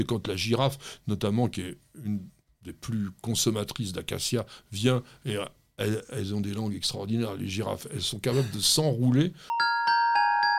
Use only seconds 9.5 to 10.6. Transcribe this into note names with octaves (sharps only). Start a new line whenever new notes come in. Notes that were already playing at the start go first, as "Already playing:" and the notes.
Already playing: A#5
F6 G#6
A#5 G6
G#5 G#6
G#6